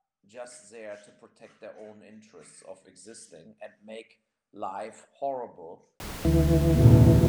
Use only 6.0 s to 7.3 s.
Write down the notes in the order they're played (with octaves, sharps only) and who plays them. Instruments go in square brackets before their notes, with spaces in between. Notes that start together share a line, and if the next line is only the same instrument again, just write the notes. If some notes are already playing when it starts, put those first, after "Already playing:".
[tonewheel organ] D2 E3
[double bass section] A1 E2 B2